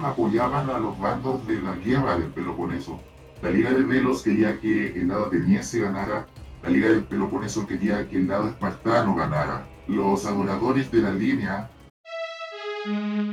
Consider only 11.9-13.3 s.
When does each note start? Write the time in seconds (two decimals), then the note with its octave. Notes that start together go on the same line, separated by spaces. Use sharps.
12.04 E5
12.50 G#4
12.84 G#3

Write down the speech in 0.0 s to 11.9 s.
apoyaban a los bandos de la guerra del Peloponeso la Liga de Velos quería que el lado ateniense ganara, la Liga del Peloponeso quería que el lado espartano ganara. Los adoradores de la línea